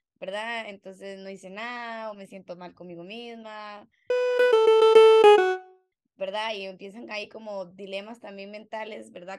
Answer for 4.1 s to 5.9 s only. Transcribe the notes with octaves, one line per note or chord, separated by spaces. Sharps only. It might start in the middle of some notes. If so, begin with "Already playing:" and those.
Already playing: B4
B4
A4
A4
A4
A4
G#4
F#4